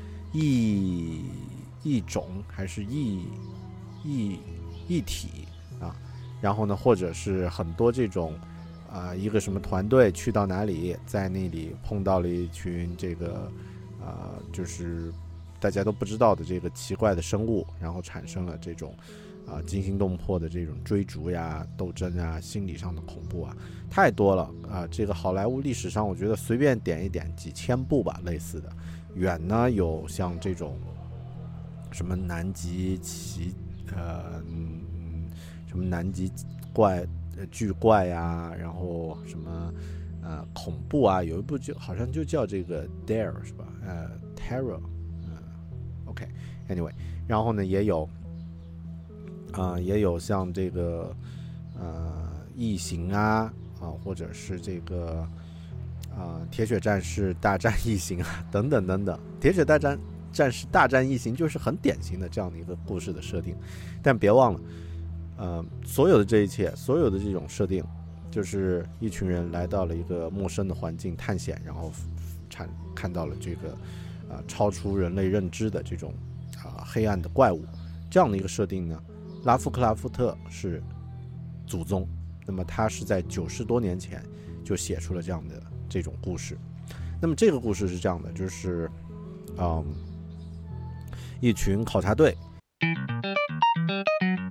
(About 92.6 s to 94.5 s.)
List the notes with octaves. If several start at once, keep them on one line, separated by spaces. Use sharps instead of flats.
E3
C2
A#2
G3
D5
D#2
A#5
E3
G3
D#5
F#3
F#2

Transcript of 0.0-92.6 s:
异异种还是异异异体啊？然后呢，或者是很多这种啊，一个什么团队去到哪里，在那里碰到了一群这个啊，就是大家都不知道的这个奇怪的生物，然后产生了这种啊惊心动魄的这种追逐呀、斗争啊、心理上的恐怖啊，太多了啊！这个好莱坞历史上，我觉得随便点一点几千部吧，类似的。远呢有像这种什么南极奇呃什么南极怪呃巨怪呀，然后什么 呃恐怖啊，有一部就好像就叫这个 Dare 是吧？呃 Terror，嗯，OK，Anyway，然后呢也有啊也有像这个呃异形啊啊或者是这个。啊，铁血战士大战异形啊，等等等等，铁血大战战士大战异形就是很典型的这样的一个故事的设定。但别忘了，呃，所有的这一切，所有的这种设定，就是一群人来到了一个陌生的环境探险，然后产看到了这个啊超出人类认知的这种啊黑暗的怪物，这样的一个设定呢，拉夫克拉夫特是祖宗。那么他是在九十多年前就写出了这样的。这种故事，那么这个故事是这样的，就是，嗯，一群考察队